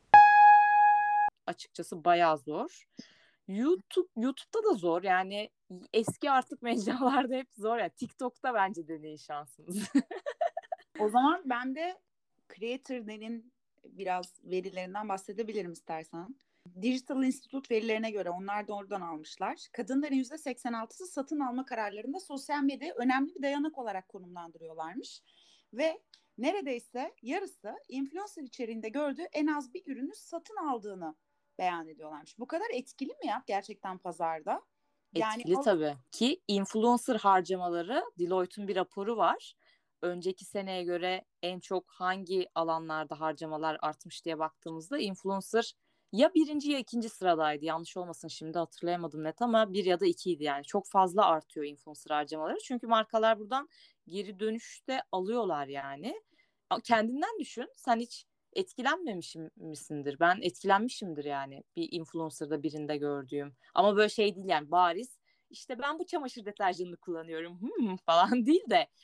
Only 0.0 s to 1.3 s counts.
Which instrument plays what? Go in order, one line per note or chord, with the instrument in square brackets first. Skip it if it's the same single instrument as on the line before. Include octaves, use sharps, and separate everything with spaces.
[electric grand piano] G#5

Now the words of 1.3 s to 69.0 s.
açıkçası bayağı zor. YouTube YouTube'da da zor. Yani eski artık mecralarda hep zor ya. Yani TikTok'ta bence deneyin şansınız. o zaman ben de Creator'ların biraz verilerinden bahsedebilirim istersen. Digital Institute verilerine göre onlar da oradan almışlar. Kadınların %86'sı satın alma kararlarında sosyal medyayı önemli bir dayanak olarak konumlandırıyorlarmış. Ve neredeyse yarısı influencer içeriğinde gördüğü en az bir ürünü satın aldığını beyan ediyorlarmış. Bu kadar etkili mi ya gerçekten pazarda? Yani etkili o... tabii ki influencer harcamaları Deloitte'un bir raporu var. Önceki seneye göre en çok hangi alanlarda harcamalar artmış diye baktığımızda influencer ya birinci ya ikinci sıradaydı. Yanlış olmasın şimdi hatırlayamadım net ama bir ya da ikiydi yani. Çok fazla artıyor influencer harcamaları. Çünkü markalar buradan geri dönüşte alıyorlar yani. Kendinden düşün. Sen hiç etkilenmemişim misindir? Ben etkilenmişimdir yani bir influencer'da birinde gördüğüm. Ama böyle şey değil yani bariz işte ben bu çamaşır deterjanını kullanıyorum hmm, falan değil de